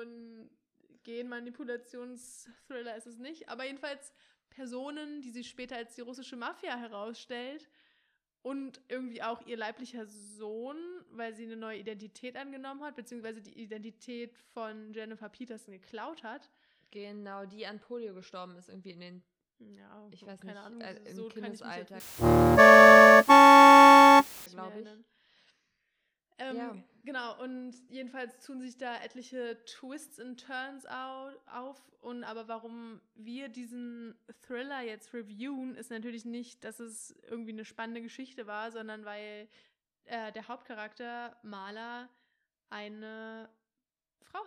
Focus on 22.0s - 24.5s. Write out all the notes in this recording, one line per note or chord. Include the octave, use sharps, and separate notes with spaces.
D#2 A#2
A3 C#5 D5
C#4 A5 C#6